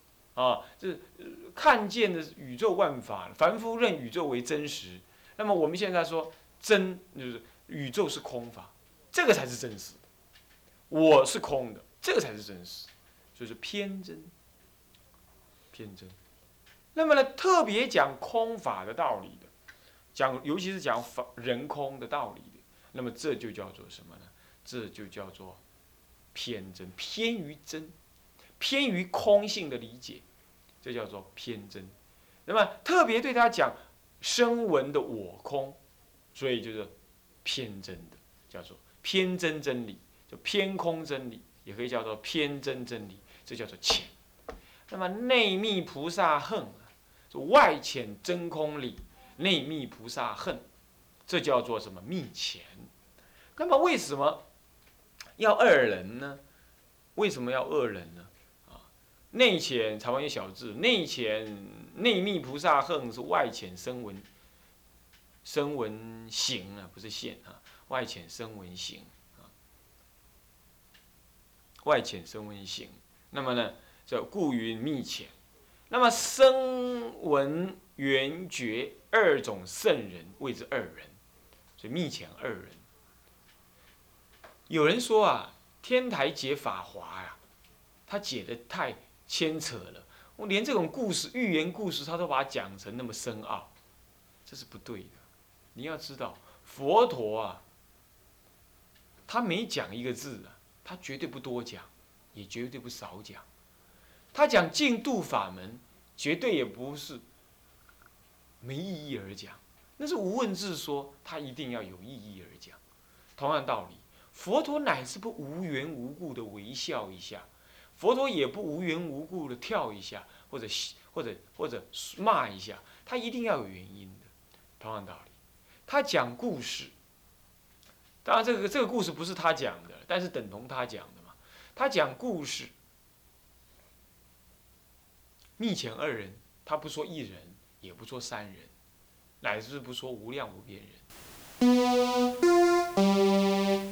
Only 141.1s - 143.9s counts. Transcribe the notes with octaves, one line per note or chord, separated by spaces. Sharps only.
B3
F4
G3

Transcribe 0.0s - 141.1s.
啊，就是看见的宇宙万法，凡夫认宇宙为真实。那么我们现在说真，就是宇宙是空法，这个才是真实。我是空的，这个才是真实，就是偏真，偏真。那么呢，特别讲空法的道理的，讲尤其是讲法人空的道理的，那么这就叫做什么呢？这就叫做。偏真，偏于真，偏于空性的理解，这叫做偏真。那么特别对他讲声闻的我空，所以就是偏真的，叫做偏真真理，就偏空真理，也可以叫做偏真真理，这叫做浅。那么内密菩萨恨就，外浅真空理，内密菩萨恨，这叫做什么密浅？那么为什么？要二人呢？为什么要二人呢？啊，内浅才完一小字，内浅内密菩萨恨是外浅声闻，声闻行啊，不是现啊，外浅声闻行啊，外浅声闻行。那么呢，叫故云密浅。那么声闻缘觉二种圣人谓之二人，所以密浅二人。有人说啊，天台解法华呀，他解的太牵扯了，我连这种故事、寓言故事，他都把它讲成那么深奥，这是不对的。你要知道，佛陀啊，他每讲一个字啊，他绝对不多讲，也绝对不少讲。他讲净度法门，绝对也不是没意义而讲，那是无问自说，他一定要有意义而讲。同样道理，佛陀乃是不无缘无故的微笑一下，佛陀也不无缘无故的跳一下，或者或者或者骂一下，他一定要有原因的。同样道理，他讲故事，当然这个这个故事不是他讲的，但是等同他讲的嘛。他讲故事，密前二人，他不说一人，也不说三人，乃至不说无量无边人，